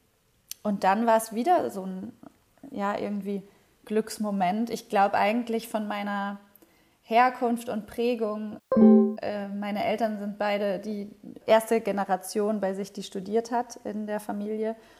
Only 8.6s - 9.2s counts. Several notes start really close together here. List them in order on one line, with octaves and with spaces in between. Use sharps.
C5 A3 G4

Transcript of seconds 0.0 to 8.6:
Und dann war es wieder so ein, ja, irgendwie Glücksmoment. Ich glaube eigentlich von meiner Herkunft und Prägung.